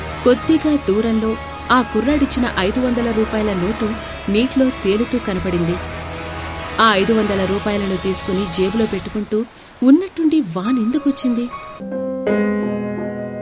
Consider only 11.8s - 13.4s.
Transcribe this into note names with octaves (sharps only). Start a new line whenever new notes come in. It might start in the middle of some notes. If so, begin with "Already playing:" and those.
Already playing: G3 C4
C4
G#3 B3
B2
B2